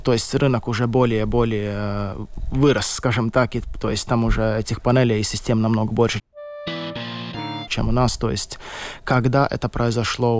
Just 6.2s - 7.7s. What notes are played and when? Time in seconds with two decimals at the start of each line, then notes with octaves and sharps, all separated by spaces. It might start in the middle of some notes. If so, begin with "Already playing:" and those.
6.35 D5
6.67 G#2 E3 B3
6.95 C2 A#2 F3
7.34 A2 D3 D#4 F5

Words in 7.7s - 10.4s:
чем у нас, то есть когда это произошло,